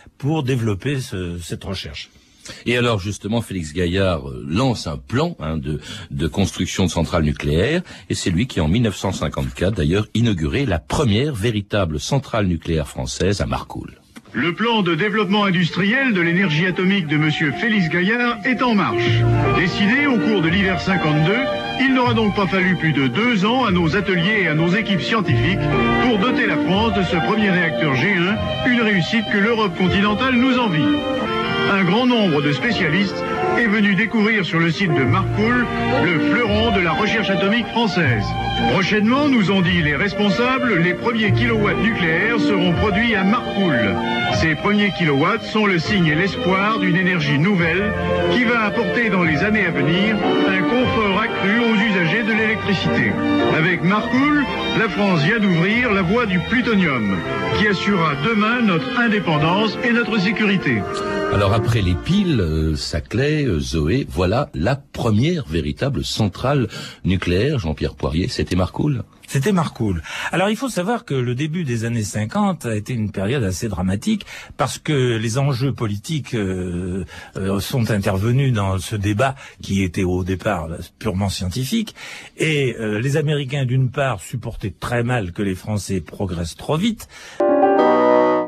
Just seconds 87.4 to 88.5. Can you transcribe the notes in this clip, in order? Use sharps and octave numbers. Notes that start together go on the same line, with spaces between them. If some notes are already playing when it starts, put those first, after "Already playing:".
Already playing: D4 F4 G4
C#4
G4
B2 F#3 B3 D#4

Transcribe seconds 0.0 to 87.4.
pour développer ce, cette recherche. Et alors justement, Félix Gaillard euh, lance un plan hein, de, construction de centrales nucléaires, et c'est lui qui, en 1954, d'ailleurs, inauguré la première véritable centrale nucléaire française à Marcoule. Le plan de développement industriel de l'énergie atomique de M. Félix Gaillard est en marche. Décidé au cours de l'hiver 52, il n'aura donc pas fallu plus de deux ans à nos ateliers et à nos équipes scientifiques pour doter la France de ce premier réacteur G1, une réussite que l'Europe continentale nous envie un grand nombre de spécialistes est venu découvrir sur le site de Marcoule le fleuron de la recherche atomique française. Prochainement, nous ont dit les responsables, les premiers kilowatts nucléaires seront produits à Marcoule. Ces premiers kilowatts sont le signe et l'espoir d'une énergie nouvelle qui va apporter dans les années à venir un confort accru aux usagers de l'électricité. Avec Marcoule, la France vient d'ouvrir la voie du plutonium, qui assurera demain notre indépendance et notre sécurité. Alors après les piles, euh, Saclay, euh, Zoé, voilà la première véritable centrale nucléaire, Jean-Pierre Poirier, c'était Marcoule c'était Marcoule. Alors il faut savoir que le début des années 50 a été une période assez dramatique parce que les enjeux politiques euh, euh, sont intervenus dans ce débat qui était au départ purement scientifique et euh, les Américains d'une part supportaient très mal que les Français progressent trop vite,